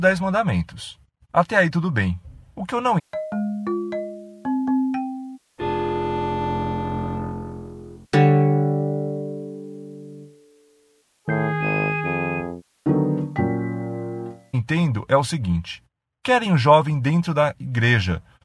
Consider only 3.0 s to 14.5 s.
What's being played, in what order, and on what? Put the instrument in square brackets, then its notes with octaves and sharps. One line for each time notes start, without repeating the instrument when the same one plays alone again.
[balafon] D#5
G#3
F4
D#5
C4
C4
G5
[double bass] F1 [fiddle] D4 [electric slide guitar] F4 G#4
[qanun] D3 G3 C#5
[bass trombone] A2 [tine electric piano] D#3 G6 C7 [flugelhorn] G#4
[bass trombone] G#1 [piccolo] D#7
[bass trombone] F2 [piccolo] D#7
[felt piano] D3 D#3 F#3 B3 D#4 A4
A#2 F#3 C#4 G5 B6